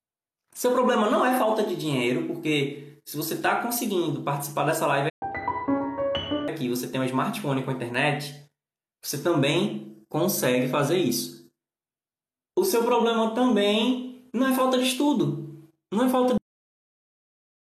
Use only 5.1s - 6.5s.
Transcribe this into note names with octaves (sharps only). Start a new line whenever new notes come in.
G5
B6
B5
C#4
A#5
C#5
F#7
D4